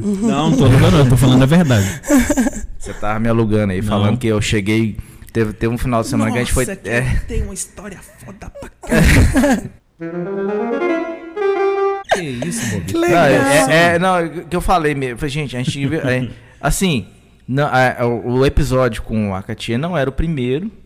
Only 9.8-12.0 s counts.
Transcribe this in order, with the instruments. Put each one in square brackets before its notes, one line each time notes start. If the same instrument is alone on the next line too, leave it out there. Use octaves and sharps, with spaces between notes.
[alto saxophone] E3
F3
G3
G3
G#3
A#3
C#4
F4
E4
G#4
G4
F4
G4
G4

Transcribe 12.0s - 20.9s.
que isso, Bobi? Que não, legal. é, é, não, que eu falei mesmo. Falei, gente, a gente. é, assim, não, a- o, o episódio com a Katia não era o primeiro.